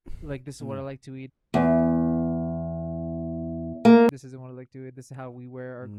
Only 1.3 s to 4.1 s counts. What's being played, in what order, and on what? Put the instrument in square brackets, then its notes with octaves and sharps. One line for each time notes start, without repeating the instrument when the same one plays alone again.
[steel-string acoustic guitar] E2
A#3